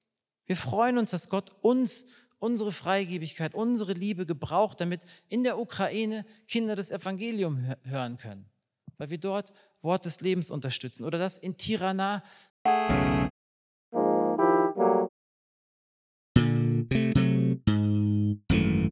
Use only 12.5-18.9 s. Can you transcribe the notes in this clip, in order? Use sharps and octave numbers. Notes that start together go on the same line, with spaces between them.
A3 G#4 F#5
B1 E2 G#2 C#3 C#4
G#2 F3 G#3 A#3
D#3 F3 E4 G4
F#3 G3 A3 A#3
A#2 D3
C3 A3
C3 F#3 G#3 A3
G#2
G#1 F#2 E3 A3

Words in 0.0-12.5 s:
Wir freuen uns, dass Gott uns, unsere Freigebigkeit, unsere Liebe gebraucht, damit in der Ukraine Kinder das Evangelium hören können, weil wir dort Wort des Lebens unterstützen oder dass in Tirana